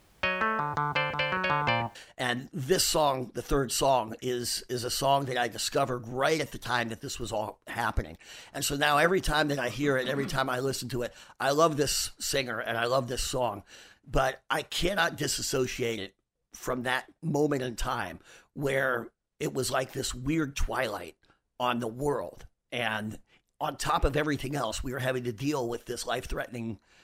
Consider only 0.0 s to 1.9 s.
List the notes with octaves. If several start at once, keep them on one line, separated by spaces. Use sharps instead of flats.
F#3 C#5 D#5
A3
D3
D3
D3 C5 D5
D3
C5 D5
F#3
C#5 D#5
D3
A#2 C5 D5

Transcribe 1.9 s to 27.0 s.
And this song, the third song, is is a song that I discovered right at the time that this was all happening. And so now every time that I hear it, every time I listen to it, I love this singer and I love this song. But I cannot disassociate it from that moment in time where it was like this weird twilight on the world. And on top of everything else, we were having to deal with this life threatening